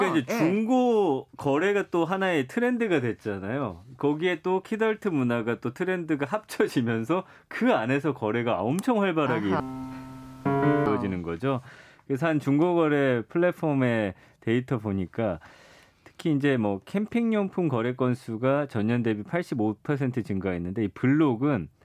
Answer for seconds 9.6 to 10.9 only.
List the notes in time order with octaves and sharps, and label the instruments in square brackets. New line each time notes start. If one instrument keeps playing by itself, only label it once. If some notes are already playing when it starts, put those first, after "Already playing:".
Already playing: [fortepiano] C3
C#3
D3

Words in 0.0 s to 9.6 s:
그러니까 이제 네. 중고 네. 거래가 또 하나의 트렌드가 됐잖아요. 거기에 또 키덜트 문화가 또 트렌드가 합쳐지면서 그 안에서 거래가 엄청 활발하게 아하.